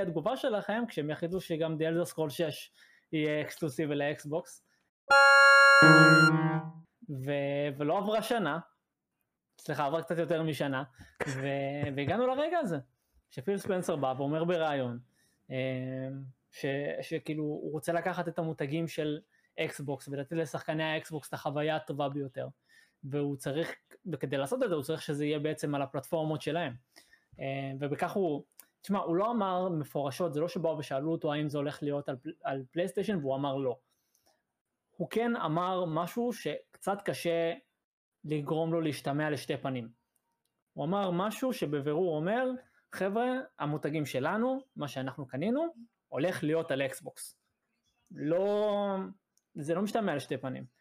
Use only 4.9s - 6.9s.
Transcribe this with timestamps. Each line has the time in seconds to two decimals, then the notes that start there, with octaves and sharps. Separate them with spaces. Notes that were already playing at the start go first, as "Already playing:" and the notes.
5.11 C#5 G#5 F6
5.82 D#3 E3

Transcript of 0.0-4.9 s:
התגובה שלכם, כשהם יחליטו שגם The Elder Scroll 6 יהיה אקסקלוסיבי לאקסבוקס,